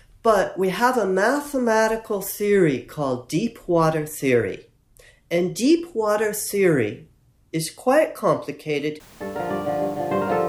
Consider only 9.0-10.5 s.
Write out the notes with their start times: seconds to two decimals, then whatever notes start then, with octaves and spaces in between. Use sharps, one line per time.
9.20 G2 A4
9.35 D3 F3 A#4
9.50 G2 D5
9.66 D3 F3
9.81 G2
9.96 D3 F3
10.11 G2 C5
10.21 A#4
10.27 D3 F3 A4